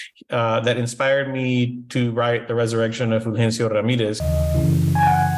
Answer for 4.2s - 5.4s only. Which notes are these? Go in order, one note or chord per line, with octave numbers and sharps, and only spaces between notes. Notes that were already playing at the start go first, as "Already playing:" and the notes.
Already playing: D#2 C#3 E3 D#5
F#2 C#3 E3
G#5
F#5